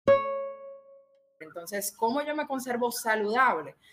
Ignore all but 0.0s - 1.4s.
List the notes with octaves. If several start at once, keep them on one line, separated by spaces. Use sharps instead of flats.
C#5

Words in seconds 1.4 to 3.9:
Entonces, ¿cómo yo me conservo saludable?